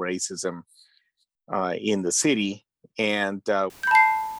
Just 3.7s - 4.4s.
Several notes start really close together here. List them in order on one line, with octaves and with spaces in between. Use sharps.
G6 B5 A5 C7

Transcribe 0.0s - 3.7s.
racism uh, in the city, and uh,